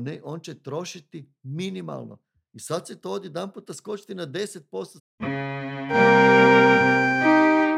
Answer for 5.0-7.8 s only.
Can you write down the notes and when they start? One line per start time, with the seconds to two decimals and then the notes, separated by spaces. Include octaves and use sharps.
5.20 C#3
5.92 C3 G3 A#3 A#4 G5
6.78 C3
7.22 D#4 G4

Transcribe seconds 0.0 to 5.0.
ne, on će trošiti minimalno. I sad se to odjedan puta skočiti na 10%